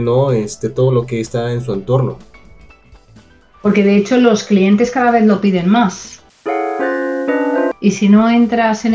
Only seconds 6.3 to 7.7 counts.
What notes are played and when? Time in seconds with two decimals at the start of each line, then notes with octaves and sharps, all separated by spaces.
6.46 E4 G#4 A4 C#5 F5 F#5
6.79 C#4 F4 C5 F#6 A6 A#6
7.28 C#4 D4 B4 D5 D#5
7.54 F4 C5 E5